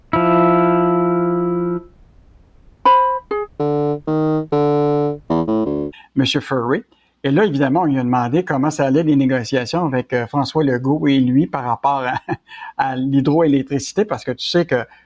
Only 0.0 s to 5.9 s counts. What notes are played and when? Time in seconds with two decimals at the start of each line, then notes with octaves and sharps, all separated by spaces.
0.13 F3 E4
2.85 C5 B5
3.31 G#4
3.59 D3
4.07 D#3
4.52 D3
5.30 E2
5.47 A2
5.66 D2